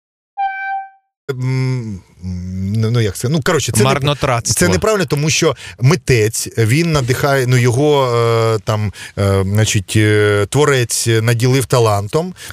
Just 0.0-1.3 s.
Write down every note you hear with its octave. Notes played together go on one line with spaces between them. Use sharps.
G5